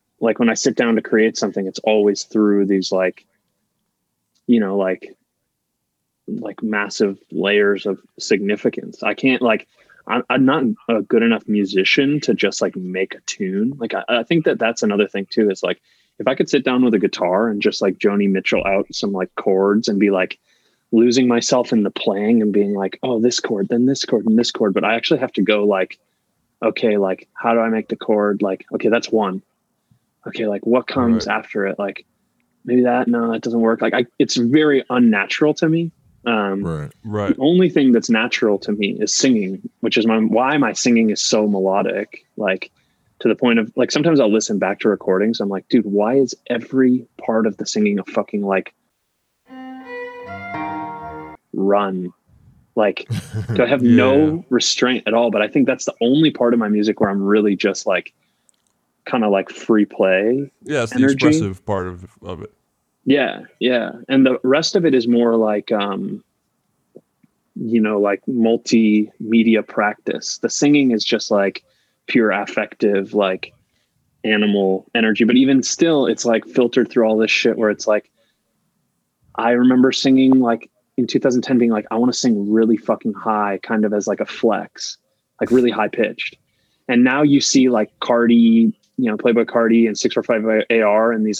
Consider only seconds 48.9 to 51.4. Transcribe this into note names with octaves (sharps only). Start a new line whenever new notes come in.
C4
B4
G2 F5
D#3
D#2 F5